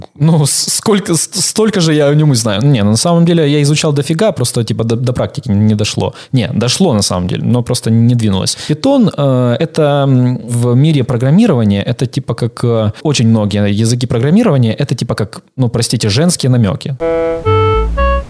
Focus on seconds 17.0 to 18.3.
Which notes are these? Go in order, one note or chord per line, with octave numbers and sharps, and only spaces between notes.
E3
G2 A4
A1
B1 C#5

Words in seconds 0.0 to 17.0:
Ну, сколько, столько же я о нем и знаю. Не, ну, на самом деле я изучал дофига, просто типа до, до практики не дошло. Не, дошло на самом деле, но просто не двинулось. Питон э, это в мире программирования, это типа как э, очень многие языки программирования, это типа как, ну, простите, женские намеки.